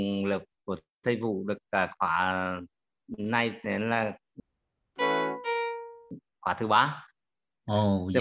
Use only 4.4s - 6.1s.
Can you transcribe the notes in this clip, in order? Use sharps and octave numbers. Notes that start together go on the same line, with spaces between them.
E3 A3 C#4 F#4 B4
A#4